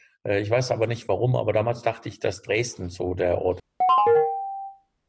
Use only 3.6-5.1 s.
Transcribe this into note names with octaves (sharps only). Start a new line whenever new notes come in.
F#5
C6
G#5
A#4
G5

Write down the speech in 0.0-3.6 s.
Äh, ich weiß aber nicht warum, aber damals dachte ich, dass Dresden so der Ort